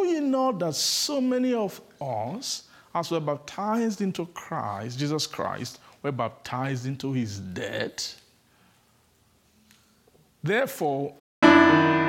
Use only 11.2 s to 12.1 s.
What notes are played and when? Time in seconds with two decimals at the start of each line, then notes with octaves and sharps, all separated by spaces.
11.42 F#2 D4 E4
11.69 D#3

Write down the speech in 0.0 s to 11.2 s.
ye not that so many of us, as were baptized into Christ, Jesus Christ, were baptized into his death? Therefore,